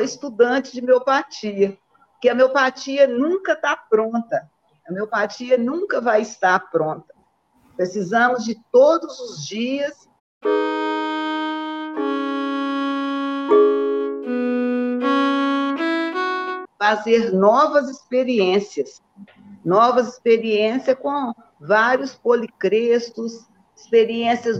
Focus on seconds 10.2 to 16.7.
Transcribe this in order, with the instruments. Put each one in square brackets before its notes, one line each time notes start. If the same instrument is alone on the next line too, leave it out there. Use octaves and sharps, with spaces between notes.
[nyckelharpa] D#4 [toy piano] G#4 B4 D#5
[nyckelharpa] C#4 [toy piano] D#4 G#4 D#5 G#5
[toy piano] E4 G#4 D#5
[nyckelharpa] B3
[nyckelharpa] C#4 [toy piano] B4 F#5 C#6
[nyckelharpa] E4
F#4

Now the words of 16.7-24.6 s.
fazer novas experiências, novas experiências com vários policrestos, experiências